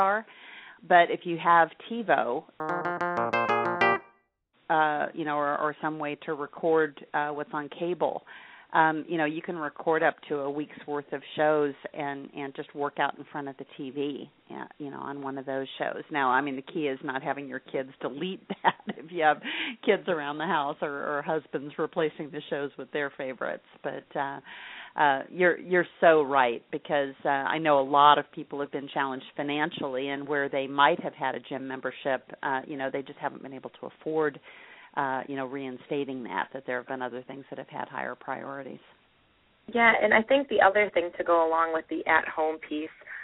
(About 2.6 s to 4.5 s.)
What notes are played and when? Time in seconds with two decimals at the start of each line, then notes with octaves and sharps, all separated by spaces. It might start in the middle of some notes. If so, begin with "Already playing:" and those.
Already playing: D#3
2.69 F3
2.85 F3
3.01 F3
3.17 A#2
3.33 A#2 C5
3.49 A#2 G#4
3.65 F3
3.81 A#2 G4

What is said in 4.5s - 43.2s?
uh, you know, or, or some way to record uh, what's on cable, um, you know, you can record up to a week's worth of shows and and just work out in front of the TV, you know, on one of those shows. Now, I mean, the key is not having your kids delete that if you have kids around the house or, or husbands replacing the shows with their favorites. But uh, uh, you're you're so right because uh, I know a lot of people have been challenged financially, and where they might have had a gym membership, uh, you know, they just haven't been able to afford uh, you know, reinstating that, that there have been other things that have had higher priorities. Yeah, and I think the other thing to go along with the at home piece,